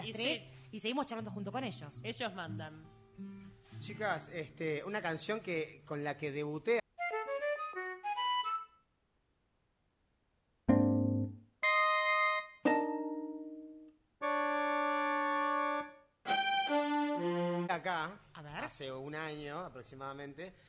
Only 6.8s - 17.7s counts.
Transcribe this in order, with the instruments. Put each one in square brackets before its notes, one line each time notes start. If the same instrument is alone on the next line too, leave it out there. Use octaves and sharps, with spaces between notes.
[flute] F5
A4
C#5
D5
D#6
F#4
G#5
B5
E6
[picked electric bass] G#2 A#3 C4 D4
[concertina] D#5 C6 D#6 [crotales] C7
[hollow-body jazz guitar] D4 D#4 A#4 D#5 A5 A#5
[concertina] D4 C#5 D5 C#6 D6
[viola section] G5
D4
F3